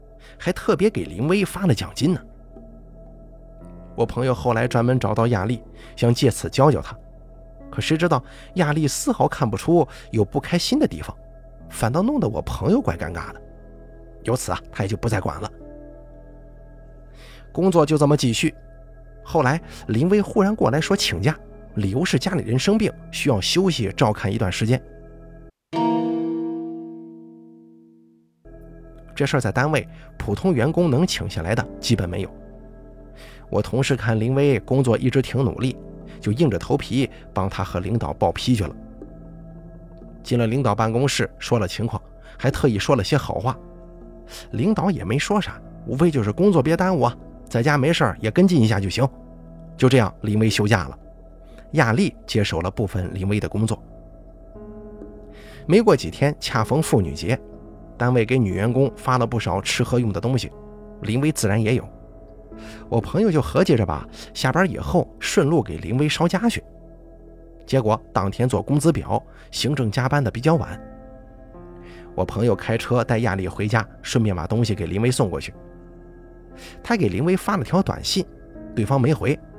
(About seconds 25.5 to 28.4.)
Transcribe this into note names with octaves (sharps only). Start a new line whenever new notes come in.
E3 A#3